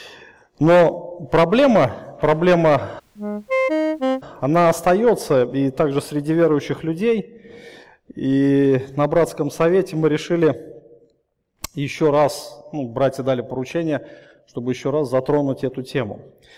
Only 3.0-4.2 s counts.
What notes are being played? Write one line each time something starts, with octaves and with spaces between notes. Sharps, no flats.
G#3
C5
D#4
C4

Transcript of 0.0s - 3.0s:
но проблема, проблема,